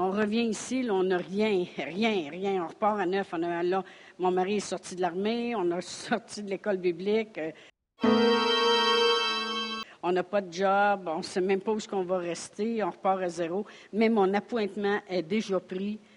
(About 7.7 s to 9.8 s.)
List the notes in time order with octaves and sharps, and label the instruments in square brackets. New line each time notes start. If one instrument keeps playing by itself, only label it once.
[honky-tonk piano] A3 B3 [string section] A#4 [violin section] C#6 E6 G6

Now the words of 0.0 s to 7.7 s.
On revient ici, on n'a rien, rien, rien. On repart à neuf. On a, là, mon mari est sorti de l'armée, on a sorti de l'école biblique, euh,